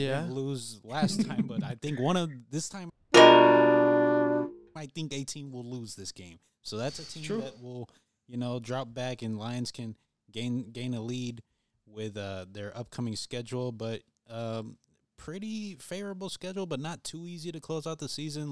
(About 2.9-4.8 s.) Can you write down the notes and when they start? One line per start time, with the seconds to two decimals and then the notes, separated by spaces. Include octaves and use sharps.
3.14 B2 G3 G#3 D4 F4 A#4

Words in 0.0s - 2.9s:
Yeah. didn't lose last time, but I think one of this time.